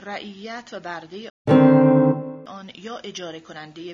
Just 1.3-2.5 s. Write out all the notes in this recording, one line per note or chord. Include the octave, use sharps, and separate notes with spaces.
D3 D#3 C4